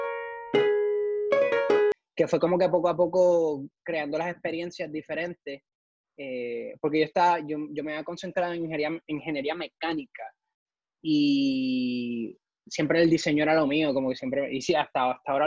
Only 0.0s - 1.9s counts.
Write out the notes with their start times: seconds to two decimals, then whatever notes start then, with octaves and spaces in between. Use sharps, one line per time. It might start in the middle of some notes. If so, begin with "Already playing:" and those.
Already playing: A#4 C#5
0.55 G#4 B4
1.32 C#5
1.42 B4
1.52 A#4 C#5
1.70 G#4 B4